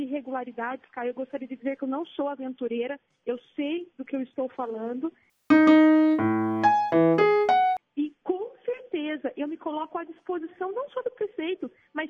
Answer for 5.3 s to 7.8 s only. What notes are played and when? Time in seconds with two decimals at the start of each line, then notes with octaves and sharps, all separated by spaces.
5.50 D#4
5.67 D#4
6.19 A2
6.64 G#5
6.92 E3
7.18 G#4
7.49 F#5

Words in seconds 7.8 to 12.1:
e com certeza eu me coloco à disposição não só do prefeito, mas